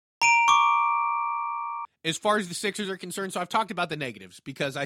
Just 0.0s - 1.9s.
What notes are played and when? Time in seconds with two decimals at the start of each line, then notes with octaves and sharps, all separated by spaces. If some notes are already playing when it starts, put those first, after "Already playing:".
0.22 A#5 D7 D#7
0.48 C#6 D6